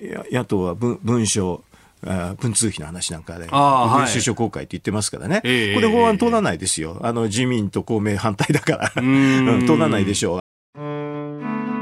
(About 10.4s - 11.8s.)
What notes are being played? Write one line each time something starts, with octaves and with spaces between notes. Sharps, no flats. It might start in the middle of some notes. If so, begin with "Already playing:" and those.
D3
A3 B3